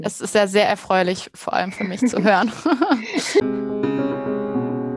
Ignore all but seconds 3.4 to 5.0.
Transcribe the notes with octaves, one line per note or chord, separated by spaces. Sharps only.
C3 G#3
G#3
C#3
C3 C#4
C#3
C3 G#3
B2
C#3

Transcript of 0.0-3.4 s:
Das ist ja sehr erfreulich, vor allem für mich zu hören.